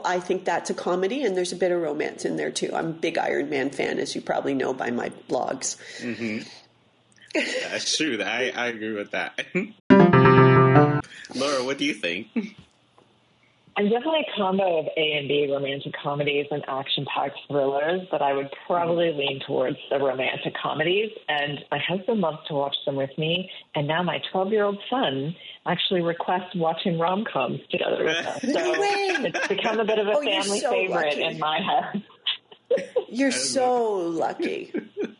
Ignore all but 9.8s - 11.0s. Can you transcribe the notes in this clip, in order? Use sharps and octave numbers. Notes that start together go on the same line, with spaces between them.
G3
F3
C3
C3
C3
C3
D3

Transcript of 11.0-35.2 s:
Laura, what do you think? I'm definitely a combo of A and B romantic comedies and action-packed thrillers, but I would probably mm-hmm. lean towards the romantic comedies. And my husband loves to watch them with me, and now my 12-year-old son actually requests watching rom-coms together with us. So it's become a bit of a oh, family so favorite lucky. in my house. You're so lucky.